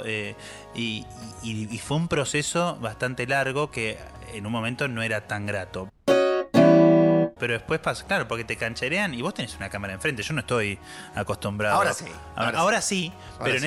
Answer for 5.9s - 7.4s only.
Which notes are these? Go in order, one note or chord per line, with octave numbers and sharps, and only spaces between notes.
C#4 F#4 C#5 D#5
E3 G3 B3 C#4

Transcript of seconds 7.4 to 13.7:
Pero después pasa, claro, porque te cancherean y vos tenés una cámara enfrente. Yo no estoy acostumbrado. Ahora sí, Ahora, ahora ahora sí, Ahora pero en sí.